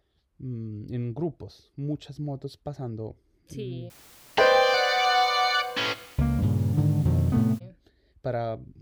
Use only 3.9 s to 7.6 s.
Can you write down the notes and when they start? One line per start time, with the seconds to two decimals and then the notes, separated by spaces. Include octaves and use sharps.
4.38 B4 C5 D5 D#5 G5
4.74 F#5
5.77 A2 C#4
6.18 C#2 A#3
6.42 G2 A#2 C#3
6.77 G#2 D3 D#3
7.05 F2 B2 D3 D#3
7.32 A2 C3 A3 B3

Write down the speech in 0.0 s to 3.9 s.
mm, en grupos, muchas motos pasando sí.